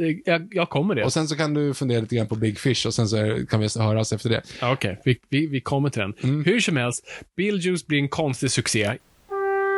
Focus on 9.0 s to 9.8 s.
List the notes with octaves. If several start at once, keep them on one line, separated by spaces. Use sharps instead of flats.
G4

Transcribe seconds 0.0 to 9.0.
jag, jag kommer det. Och sen så kan du fundera lite grann på Big Fish och sen så är, kan vi höras efter det. Okej, vi, vi, vi kommer till den. Mm. Hur som helst, Beetlejuice blir en konstig succé.